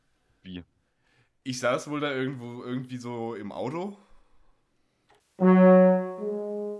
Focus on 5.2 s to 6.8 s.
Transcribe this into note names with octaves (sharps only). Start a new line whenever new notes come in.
F#3
G#3